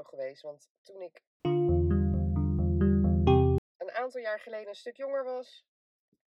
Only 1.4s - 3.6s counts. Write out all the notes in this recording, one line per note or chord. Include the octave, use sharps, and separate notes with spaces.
D3 F4
E2
G3
E2
D3
E2
G3
E2
C3 G4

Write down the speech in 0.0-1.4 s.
geweest, want toen ik